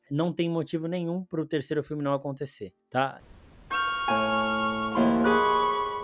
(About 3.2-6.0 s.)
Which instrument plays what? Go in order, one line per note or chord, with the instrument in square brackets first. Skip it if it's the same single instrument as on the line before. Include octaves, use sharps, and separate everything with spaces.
[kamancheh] C#6 F6 [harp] G6
[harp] A2 G#5
[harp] D#2 F3 C6 [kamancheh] E4
[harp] G#4 D6 F#6 [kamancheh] B5 C#6